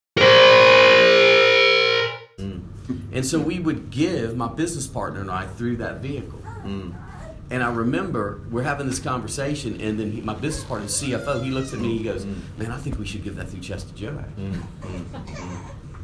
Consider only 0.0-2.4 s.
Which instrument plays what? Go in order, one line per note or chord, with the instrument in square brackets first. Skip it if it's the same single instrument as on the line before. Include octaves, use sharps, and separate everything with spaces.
[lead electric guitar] A#4 C5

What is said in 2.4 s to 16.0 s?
Mm. And so we would give my business partner and I through that vehicle. Mm. And I remember we're having this conversation, and then he, my business partner, the CFO, he looks at me, he goes, Mm. "Man, I think we should give that through Chester Joe." Mm.